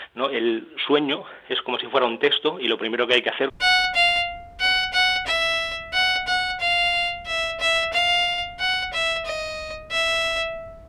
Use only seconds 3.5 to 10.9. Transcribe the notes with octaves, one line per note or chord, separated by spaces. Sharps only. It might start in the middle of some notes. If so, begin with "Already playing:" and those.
F#5
F5
F#5
F#5
E5
F#5
F#5
F5
E5
E5
F5
F#5
E5
D#5
E5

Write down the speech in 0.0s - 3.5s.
¿no? El sueño es como si fuera un texto y lo primero que hay que hacer,